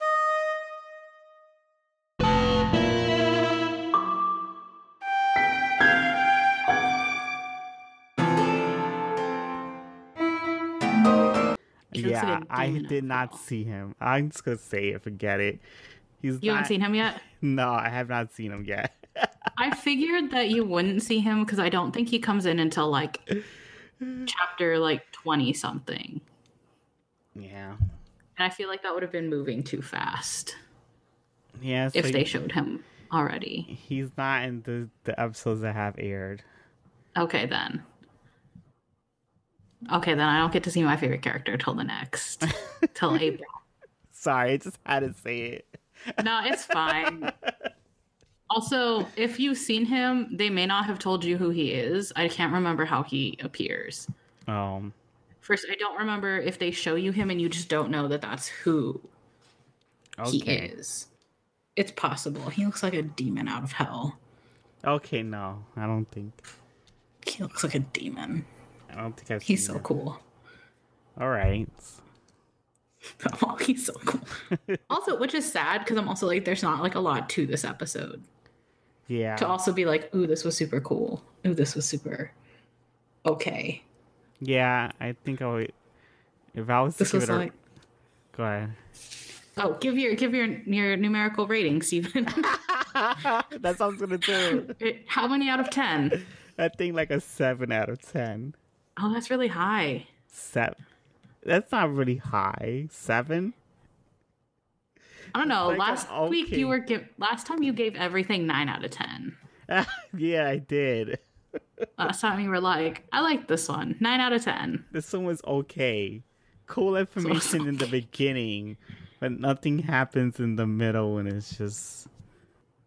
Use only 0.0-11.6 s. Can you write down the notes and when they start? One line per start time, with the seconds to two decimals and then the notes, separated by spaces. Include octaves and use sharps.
0.01 D#5
2.21 F1 B4 A5
2.73 A#2 E4 E5
3.94 D6
5.04 G5
5.36 B6
5.80 F5 G6 G#6
6.16 G5
6.68 F#5 D6 G#6
8.18 C3 E3 F3
8.37 D4 A4
9.17 C4
10.17 E4
10.81 E3 A3 B3 G4 G5
11.05 D#3 A#4 C5 D#5 D#6
11.34 E3 A#3 D4 E6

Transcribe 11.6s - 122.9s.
Looks Yeah, like I did not see him. I'm just gonna say it, forget it. He's You not, haven't seen him yet? No, I have not seen him yet. I figured that you wouldn't see him because I don't think he comes in until like chapter like 20 something. yeah. And I feel like that would have been moving too fast Yeah, if they showed him already. he's not in the, the episodes that have aired. Okay, then. Okay, then I don't get to see my favorite character till the next, till April. Sorry, I just had to say it. No, it's fine. Also, if you've seen him, they may not have told you who he is. I can't remember how he appears. Um First, I don't remember if they show you him and you just don't know that that's who he is. It's possible. He looks like a demon out of hell. Okay, no. I don't think He looks like a demon. I don't think I've He's so cool. Alright. Oh, he's so cool. also, which is sad because I'm also like, there's not like a lot to this episode. Yeah. To also be like, ooh, this was super cool. Ooh, this was super okay. Yeah, I think I would if I was to This give was it a like, go ahead. oh, give your give your your numerical rating, Steven. That's what I was gonna do. How many out of ten? I think like a seven out of ten. Oh, that's really high. Seven. That's not really high. Seven. I don't know. Like, last okay. week you were give last time you gave everything nine out of ten. yeah, I did. Last time we were like, I like this one. Nine out of ten. This one was okay. Cool information in the beginning, but nothing happens in the middle, and it's just.